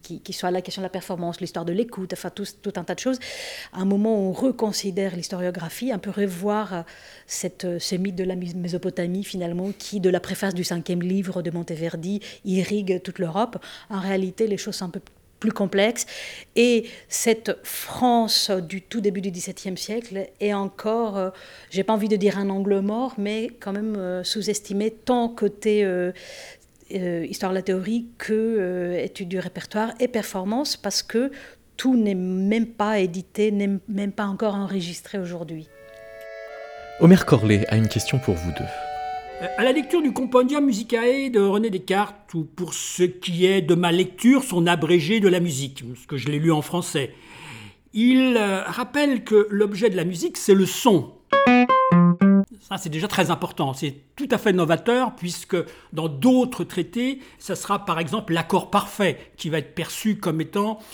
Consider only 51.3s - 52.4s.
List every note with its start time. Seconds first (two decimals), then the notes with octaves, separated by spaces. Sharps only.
51.33 C#5
51.47 B3
51.69 C5
51.92 F3
52.21 G3